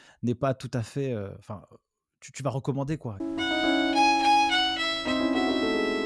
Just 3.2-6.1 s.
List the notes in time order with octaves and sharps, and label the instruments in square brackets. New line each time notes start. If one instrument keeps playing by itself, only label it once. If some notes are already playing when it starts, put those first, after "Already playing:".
Already playing: [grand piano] C#4 E4
[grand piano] E4 [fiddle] F#5
[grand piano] D#4
C#4 E4
[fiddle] G#5
G#5
F#5
E5
[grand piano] C4 D#4 [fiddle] E5
[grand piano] C#4 E4
[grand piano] D#4 F#4 [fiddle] E5
[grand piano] D#4 F#4
A3
G#3